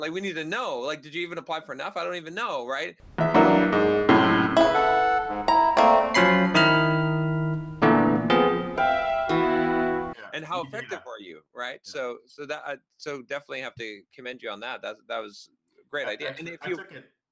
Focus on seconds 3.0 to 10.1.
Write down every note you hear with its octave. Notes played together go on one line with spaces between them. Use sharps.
E2 E5
G2 F#3 G3 A#3 E4 F#4
G#2
C#2 F#2 A2 C3 C#4
C#3 E4 B4
A4 F#5
G#2
E4 A#5
A3 A#3 C4 D5
F3 F#3 C#4 B5 C7
D#3 E4 B5 F6
A#2 D3 E3 A3 B3
F3 B3 C4 G#4
B4 E5 F5 G5
E3 B3 E4 F#4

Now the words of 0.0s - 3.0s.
Like, we need to know. Like, did you even apply for enough? I don't even know, right?